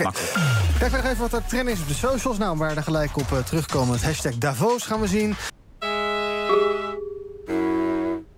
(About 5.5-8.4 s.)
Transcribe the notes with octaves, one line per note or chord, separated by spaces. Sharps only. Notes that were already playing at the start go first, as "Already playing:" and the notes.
G#3 E5
G4 G#4
F#2 E4